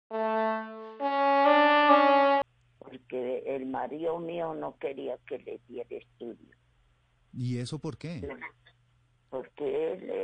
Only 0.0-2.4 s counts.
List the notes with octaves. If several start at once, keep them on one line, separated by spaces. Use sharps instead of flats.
A3
C#4
D4
C#4